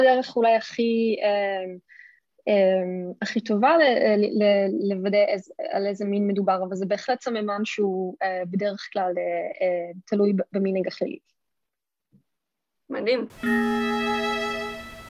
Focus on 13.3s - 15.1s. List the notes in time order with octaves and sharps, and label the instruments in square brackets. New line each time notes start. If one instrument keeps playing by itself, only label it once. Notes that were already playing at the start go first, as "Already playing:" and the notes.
[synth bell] A#3 A6 [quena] G#4 [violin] E5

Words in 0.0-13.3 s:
הדרך אולי הכי, הכי טובה לוודא איז, על איזה מין מדובר, אבל זה בהחלט סממן שהוא בדרך כלל תלוי במין הגחלית. מדהים,